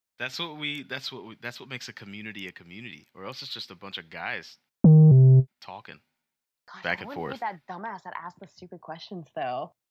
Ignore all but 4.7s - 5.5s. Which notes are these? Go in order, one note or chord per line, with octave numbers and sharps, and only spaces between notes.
D#3
C3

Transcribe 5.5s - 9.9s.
talking Gosh, back I and forth. Be that dumbass that asked the stupid questions, though.